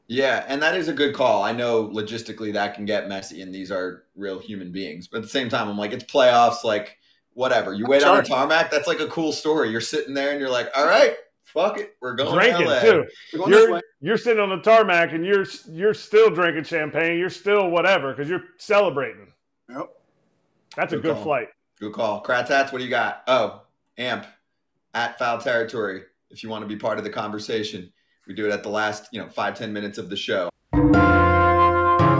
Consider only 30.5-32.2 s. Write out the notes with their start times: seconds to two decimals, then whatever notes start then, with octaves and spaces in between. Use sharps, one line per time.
30.73 A1 C#3 D4 D#4 B4
30.94 F2 F4 C5 F5 C6
31.99 C#3 E3 D6